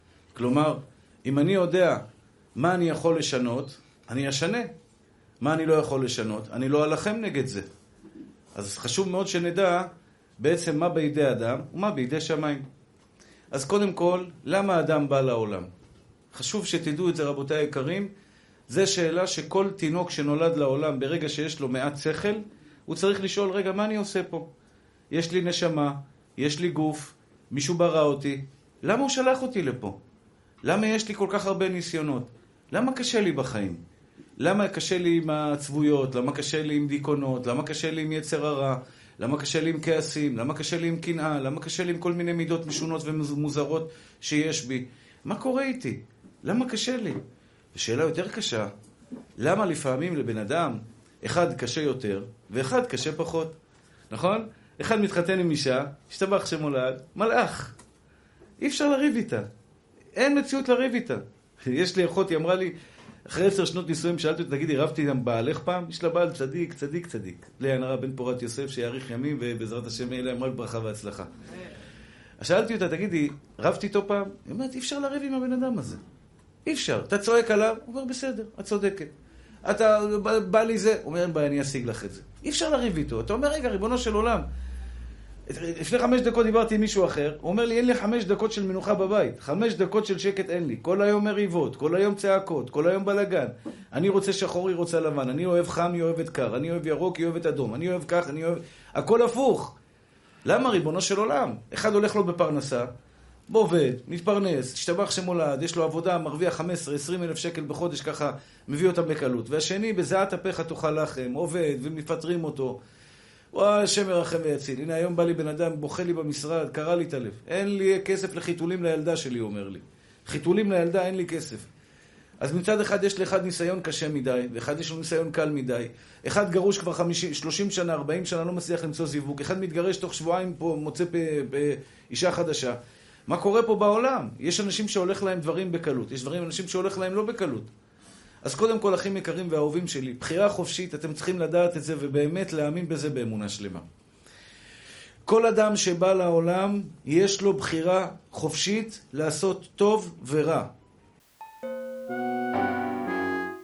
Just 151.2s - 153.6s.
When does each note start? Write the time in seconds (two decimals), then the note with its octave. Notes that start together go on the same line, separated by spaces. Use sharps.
151.41 A5
151.63 A#3 C5
152.09 B2 F#5
152.53 G2 C4 G4
153.07 F#2 E4 F#4 G#4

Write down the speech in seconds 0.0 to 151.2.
כלומר, אם אני יודע מה אני יכול לשנות, אני אשנה. מה אני לא יכול לשנות? אני לא אלחם נגד זה. אז חשוב מאוד שנדע בעצם מה בידי אדם ומה בידי שמיים. אז קודם כל, למה האדם בא לעולם? חשוב שתדעו את זה, רבותיי היקרים. זו שאלה שכל תינוק שנולד לעולם, ברגע שיש לו מעט שכל, הוא צריך לשאול, רגע, מה אני עושה פה? יש לי נשמה, יש לי גוף, מישהו ברא אותי, למה הוא שלח אותי לפה? למה יש לי כל כך הרבה ניסיונות? למה קשה לי בחיים? למה קשה לי עם העצבויות? למה קשה לי עם דיכאונות? למה קשה לי עם יצר הרע? למה קשה לי עם כעסים? למה קשה לי עם קנאה? למה קשה לי עם כל מיני מידות משונות ומוזרות שיש בי? מה קורה איתי? למה קשה לי? ושאלה יותר קשה, למה לפעמים לבן אדם אחד קשה יותר ואחד קשה פחות? נכון? אחד מתחתן עם אישה, השתבח שמולד, מלאך. אי אפשר לריב איתה. אין מציאות לריב איתה. יש לי אחות, היא אמרה לי, אחרי עשר שנות נישואים, שאלתי אותה, תגידי, רבתי עם בעלך פעם? יש לה בעל צדיק, צדיק, צדיק. לאה הנערה בן פורת יוסף, שיאריך ימים, ובעזרת השם יהיה להם רק ברכה והצלחה. אז שאלתי אותה, תגידי, רבתי איתו פעם? היא אומרת, אי אפשר לריב עם הבן אדם הזה. אי אפשר. אתה צועק עליו, הוא אומר, בסדר, את צודקת. אתה, בא לי זה, הוא אומר, אין בעיה, אני אשיג לך את זה. אי אפשר לריב איתו. אתה אומר, רגע, ריבונו של עולם, לפני חמש דקות דיברתי עם מישהו אחר, הוא אומר לי, אין לי חמש דקות של מנוחה בבית. חמש דקות של שקט אין לי. כל היום מריבות, כל היום צעקות, כל היום בלאגן. אני רוצה שחור, היא רוצה לבן. אני אוהב חם, היא אוהבת קר. אני אוהב ירוק, היא אוהבת אדום. אני אוהב כך, אני אוהב... הכל הפוך. למה, ריבונו של עולם? אחד הולך לו בפרנסה, עובד, מתפרנס, השתבח שמולד, יש לו עבודה, מרוויח 15-20 אלף שקל בחודש, ככה מביא אותם בקלות. והשני, בזיעת אפיך תאכל לחם, עובד, ומפטרים אותו. וואי, השם ירחם ויציל. הנה, היום בא לי בן אדם, בוכה לי במשרד, קרע לי את הלב. אין לי כסף לחיתולים לילדה שלי, אומר לי. חיתולים לילדה, אין לי כסף. אז מצד אחד יש לאחד ניסיון קשה מדי, ואחד יש לו ניסיון קל מדי. אחד גרוש כבר 50, 30 שנה, 40 שנה, לא מצליח למצוא זיווג. אחד מתגרש תוך שבועיים פה, מוצא אישה חדשה. מה קורה פה בעולם? יש אנשים שהולך להם דברים בקלות, יש דברים, אנשים שהולך להם לא בקלות. אז קודם כל, אחים יקרים ואהובים שלי, בחירה חופשית, אתם צריכים לדעת את זה ובאמת להאמין בזה באמונה שלמה. כל אדם שבא לעולם, יש לו בחירה חופשית לעשות טוב ורע.